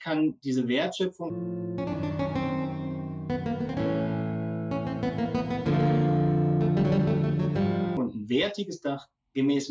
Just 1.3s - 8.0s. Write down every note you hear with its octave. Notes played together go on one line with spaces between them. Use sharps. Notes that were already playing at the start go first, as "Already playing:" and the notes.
Already playing: A2 F3
C#4
F#2 D#3 D4
D4
C#4
C4
B3
A#3
B3
C4
A2 E3 C#4
C#4
C4
B3
A#3
B3
B3
F2 D3 F3 A#3
A3
A#3
A3
G3
F#3
G3
A3
A3
F#3
G#2 F3 G3